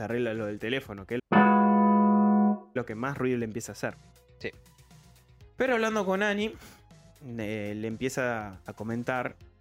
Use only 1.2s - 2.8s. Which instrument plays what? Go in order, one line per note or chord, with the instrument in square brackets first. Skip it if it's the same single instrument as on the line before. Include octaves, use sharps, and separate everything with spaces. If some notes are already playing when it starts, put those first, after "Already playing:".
[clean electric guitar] G#3 F4 F#4 B4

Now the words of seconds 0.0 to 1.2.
arregla lo del teléfono, que es